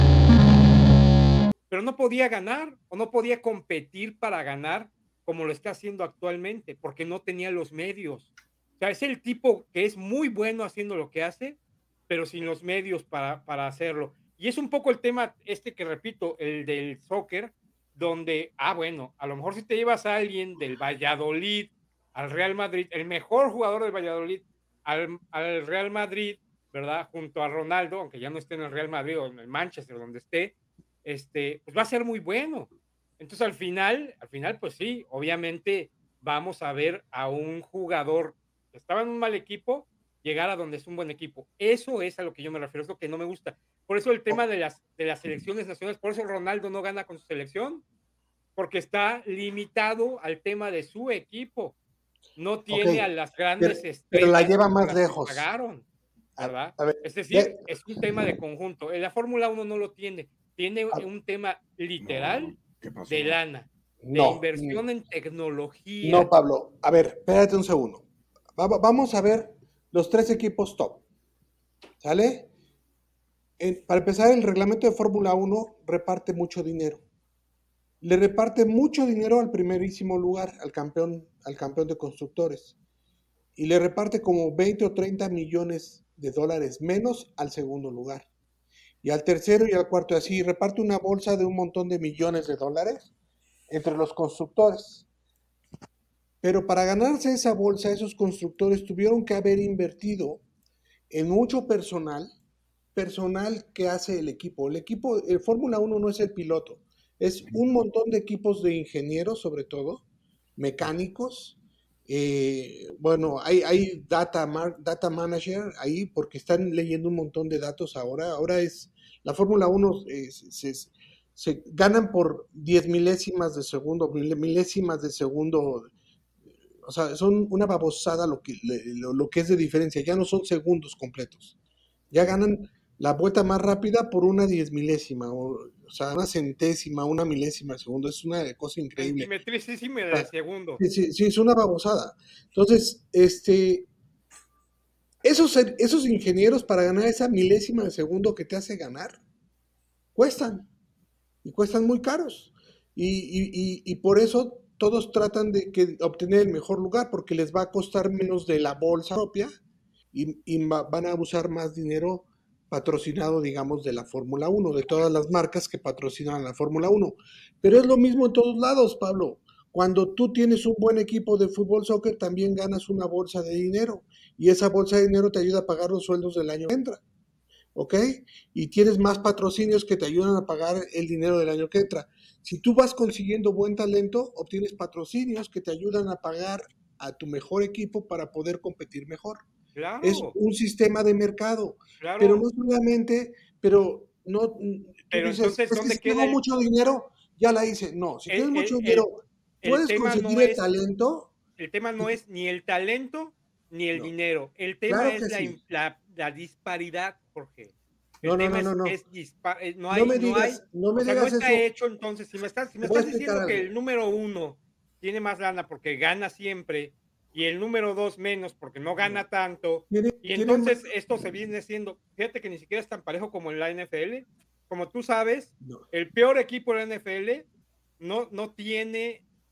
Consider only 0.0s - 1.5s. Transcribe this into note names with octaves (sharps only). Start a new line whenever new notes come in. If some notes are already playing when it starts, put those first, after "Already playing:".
Already playing: D#2 C#3
A#3
D#2 C#3 G#3
C#2 C#3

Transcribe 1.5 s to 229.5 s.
pero no podía ganar o no podía competir para ganar como lo está haciendo actualmente, porque no tenía los medios sea, es el tipo que es muy bueno haciendo lo que hace, pero sin los medios para, para hacerlo. Y es un poco el tema este que repito, el del soccer, donde, ah, bueno, a lo mejor si te llevas a alguien del Valladolid al Real Madrid, el mejor jugador del Valladolid, al, al, Real Madrid, ¿verdad? Junto a Ronaldo, aunque ya no esté en el Real Madrid o en el Manchester, donde esté, este, pues va a ser muy bueno. Entonces al final, al final, pues sí, obviamente vamos a ver a un jugador estaba en un mal equipo llegar a donde es un buen equipo. Eso es a lo que yo me refiero, es lo que no me gusta. Por eso el tema de las, de las selecciones nacionales, por eso Ronaldo no gana con su selección, porque está limitado al tema de su equipo. No tiene a las grandes pero, estrellas. Pero la lleva más lejos. Pagaron, ¿verdad? A ver, es decir, es un tema de conjunto. En la Fórmula 1 no lo tiene. Tiene un tema literal no, de lana, de no, inversión en tecnología. No, Pablo. A ver, espérate un segundo. Vamos a ver los tres equipos top. ¿Sale? Para empezar, el reglamento de Fórmula 1 reparte mucho dinero. Le reparte mucho dinero al primerísimo lugar, al campeón, al campeón de constructores. Y le reparte como 20 o 30 millones de dólares menos al segundo lugar. Y al tercero y al cuarto, así reparte una bolsa de un montón de millones de dólares entre los constructores. Pero para ganarse esa bolsa, esos constructores tuvieron que haber invertido en mucho personal, personal que hace el equipo. El equipo, el Fórmula 1 no es el piloto, es un montón de equipos de ingenieros, sobre todo, mecánicos. Eh, bueno, hay, data, data manager ahí porque están leyendo un montón de datos ahora. Ahora es, la Fórmula 1 se, se, ganan por 10 milésimas de segundo, milésimas de segundo o sea, son una babosada lo que, lo, lo, que es de diferencia, ya no son segundos completos. Ya ganan la vuelta más rápida por una diez milésima, o, o sea, una centésima, una milésima de segundo, es una cosa increíble. Centímetrísima de segundo. Sí, sí, sí, es una babosada. Entonces, este, esos, esos ingenieros para ganar esa milésima de segundo que te hace ganar, cuestan, y cuestan muy caros. Y, y, y, y por eso todos tratan de que, obtener el mejor lugar porque les va a costar menos de la bolsa propia y, y van a usar más dinero patrocinado, digamos, de la Fórmula 1, de todas las marcas que patrocinan la Fórmula 1. Pero es lo mismo en todos lados, Pablo. Cuando tú tienes un buen equipo de fútbol soccer, también ganas una bolsa de dinero y esa bolsa de dinero te ayuda a pagar los sueldos del año que entra. ¿Ok? Y tienes más patrocinios que te ayudan a pagar el dinero del año que entra. Si tú vas consiguiendo buen talento, obtienes patrocinios que te ayudan a pagar a tu mejor equipo para poder competir mejor. Claro. Es un sistema de mercado. Claro. Pero no solamente, pero no. Pero dices, entonces, es ¿dónde que si tengo mucho dinero, ya la hice. No, si El- tienes mucho el- dinero, puedes conseguir no el es- talento. El tema no es ni el talento ni el No. dinero. El tema Claro es que la, sí. in- la- la disparidad, Jorge. El No, tema no, no, no. es, es dispar- eh, no hay, No me no hay- digas, no me o sea, no digas está eso. hecho entonces. Si me estás, si me estás diciendo que el número uno tiene más lana porque gana siempre y el número dos menos porque no gana tanto, Tiene- y tiene entonces esto se viene siendo, fíjate que ni siquiera es tan parejo como en la NFL. Como tú sabes, el peor equipo de la NFL no, no tiene